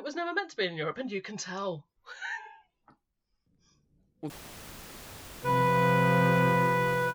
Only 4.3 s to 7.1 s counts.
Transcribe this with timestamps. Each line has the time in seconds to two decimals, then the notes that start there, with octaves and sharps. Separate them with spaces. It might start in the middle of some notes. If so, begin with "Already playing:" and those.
5.44 C3 F3 B4